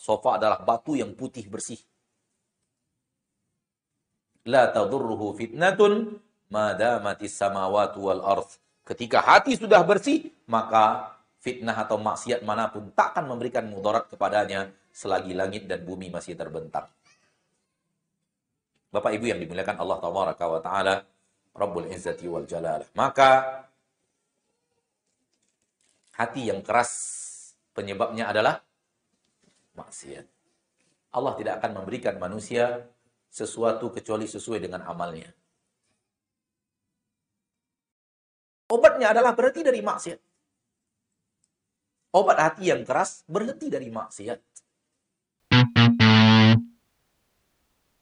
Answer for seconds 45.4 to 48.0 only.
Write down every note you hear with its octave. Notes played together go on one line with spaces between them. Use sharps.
B2
A#2
A2